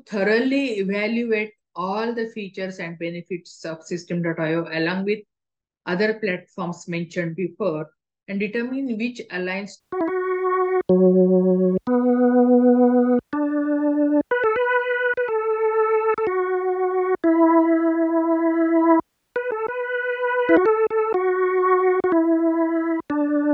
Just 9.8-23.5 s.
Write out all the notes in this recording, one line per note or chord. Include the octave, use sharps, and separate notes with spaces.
F#4
E4
F#4
F#3
B3
D4
B4
A4
B4
B4
A4
A4
F#4
E4
B4
A4
B4
E4
F#4
A4
A4
F#4
F#4
E4
D4